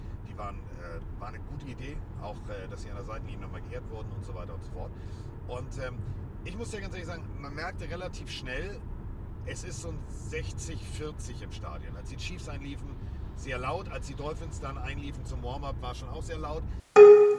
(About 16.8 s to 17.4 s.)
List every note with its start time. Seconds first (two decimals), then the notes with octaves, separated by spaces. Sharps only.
16.96 G#4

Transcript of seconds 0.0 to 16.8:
Die waren, äh, war eine gute Idee, auch äh, dass sie an der Seitenlinie nochmal geehrt wurden und so weiter und so fort. Und ähm, ich muss dir ganz ehrlich sagen, man merkte relativ schnell, es ist so ein 60-40 im Stadion. Als die Chiefs einliefen, sehr laut. Als die Dolphins dann einliefen zum Warm-up, war schon auch sehr laut.